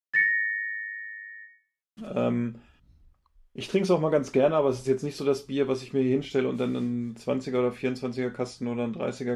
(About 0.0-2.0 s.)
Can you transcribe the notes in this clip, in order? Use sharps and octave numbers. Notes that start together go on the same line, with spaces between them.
A6 A#6 C#7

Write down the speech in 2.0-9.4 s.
Ähm, ich trinke es auch mal ganz gerne, aber es ist jetzt nicht so das Bier, was ich mir hier hinstelle und dann einen 20er oder 24er Kasten oder einen 30er